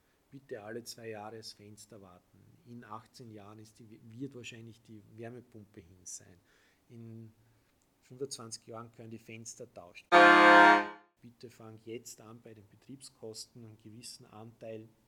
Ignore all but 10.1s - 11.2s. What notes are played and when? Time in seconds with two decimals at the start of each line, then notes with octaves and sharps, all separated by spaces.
10.12 G#2 F3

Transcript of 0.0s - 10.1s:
Bitte alle zwei Jahre das Fenster warten. In 18 Jahren ist die, wird wahrscheinlich die Wärmepumpe hin sein. In 25 Jahren können die Fenster tauscht.